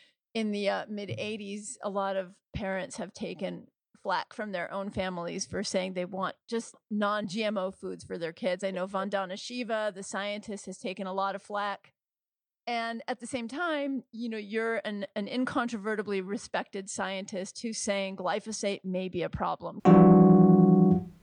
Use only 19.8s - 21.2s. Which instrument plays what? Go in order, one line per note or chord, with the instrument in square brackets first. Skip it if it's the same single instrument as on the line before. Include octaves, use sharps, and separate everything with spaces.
[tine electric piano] E3 F3 G3 D4 F4 F#4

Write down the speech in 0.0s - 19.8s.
in the uh, mid 80s, a lot of parents have taken flack from their own families for saying they want just non GMO foods for their kids. I know Vandana Shiva, the scientist, has taken a lot of flack. And at the same time, you know, you're an, an incontrovertibly respected scientist who's saying glyphosate may be a problem.